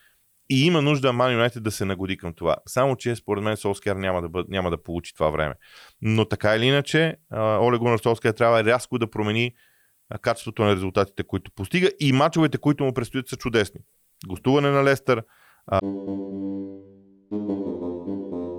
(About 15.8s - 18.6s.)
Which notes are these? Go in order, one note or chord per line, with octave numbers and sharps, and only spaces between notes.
G2
G2
G2
G#2
G2
F2
F2
G2
F2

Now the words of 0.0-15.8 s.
И има нужда Ман Юнайтед да се нагоди към това. Само, че според мен Солскияр няма да, няма да получи това време. Но така или иначе, Оле Гунар Солскияр трябва рязко да промени качеството на резултатите, които постига и мачовете, които му предстоят са чудесни. Гостуване на Лестър,